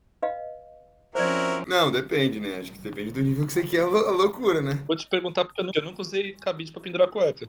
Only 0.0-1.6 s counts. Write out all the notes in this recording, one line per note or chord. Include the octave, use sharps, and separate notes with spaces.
B4 D#5 F5
F3 C4 C#4 E4 F#4 A#4 C5 D5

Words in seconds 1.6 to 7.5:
Não, depende, né? Acho que depende do nível que você quer a, lou- a loucura, né? Vou te perguntar porque eu nunca, eu nunca usei cabide pra pendurar cueca.